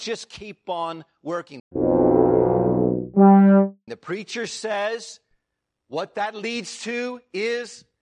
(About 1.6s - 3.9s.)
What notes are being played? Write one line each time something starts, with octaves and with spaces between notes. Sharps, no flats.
B1 F2
G3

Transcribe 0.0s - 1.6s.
just keep on working.